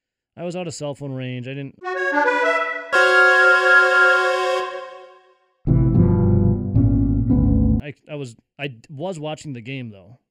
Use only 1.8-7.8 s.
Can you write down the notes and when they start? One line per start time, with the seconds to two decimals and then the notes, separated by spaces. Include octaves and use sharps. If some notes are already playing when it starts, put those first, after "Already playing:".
1.84 F#4
1.96 C#5
2.12 D4
2.25 B4
2.44 E5
2.93 F#4 C5 C#5 F6 G#6
5.67 A1 C3 E3
5.93 F1 G2 B2 F3
6.74 G#1 A#2 B3 C#4
7.30 G#1 D2 B3 C#4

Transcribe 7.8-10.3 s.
I. I was. I was watching the game though.